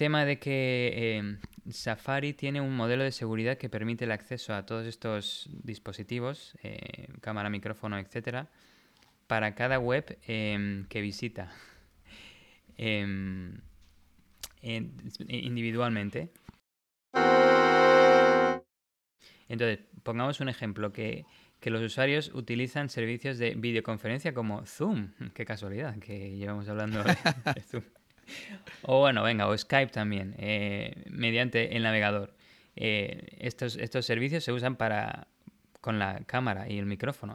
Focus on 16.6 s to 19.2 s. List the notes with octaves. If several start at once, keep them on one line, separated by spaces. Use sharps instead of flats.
E2 B3 C4 F#4 A#4 C5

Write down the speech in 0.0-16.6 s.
tema de que em, Safari tiene un modelo de seguridad que permite el acceso a todos estos dispositivos, eh, cámara, micrófono, etcétera, para cada web em, que visita individualmente.